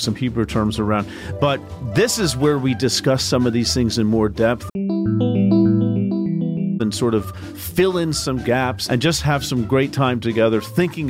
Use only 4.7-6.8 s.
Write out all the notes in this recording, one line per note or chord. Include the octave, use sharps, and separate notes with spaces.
G3
E4
A2
B3
G3
E4
A2
B3
G3
E4
E3
B3
G3